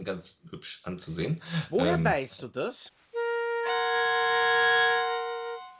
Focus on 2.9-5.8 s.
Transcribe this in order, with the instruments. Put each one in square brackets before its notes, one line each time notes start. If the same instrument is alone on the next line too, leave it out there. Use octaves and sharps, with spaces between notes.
[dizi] A#4
[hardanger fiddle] F#5 C6 [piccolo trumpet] G#6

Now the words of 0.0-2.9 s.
ganz hübsch anzusehen. Woher ähm, weißt du das?